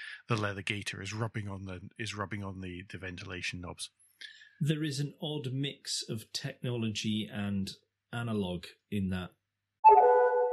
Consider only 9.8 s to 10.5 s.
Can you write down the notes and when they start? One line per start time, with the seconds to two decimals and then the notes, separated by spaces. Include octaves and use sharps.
9.84 A5
9.90 G#4
9.95 F#5
10.01 B4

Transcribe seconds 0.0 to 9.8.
the leather gaiter is rubbing on the is rubbing on the the ventilation knobs. There is an odd mix of technology and analog in that.